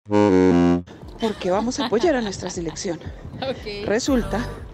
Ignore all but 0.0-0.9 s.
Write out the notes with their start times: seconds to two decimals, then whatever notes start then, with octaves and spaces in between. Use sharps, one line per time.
0.08 G#2
0.30 F#2
0.51 F2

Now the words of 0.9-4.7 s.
porque vamos a apoyar a nuestra selección. Resulta